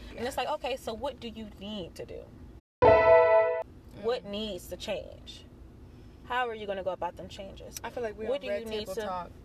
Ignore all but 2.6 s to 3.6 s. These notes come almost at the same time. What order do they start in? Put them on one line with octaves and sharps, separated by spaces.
B4 A4 E5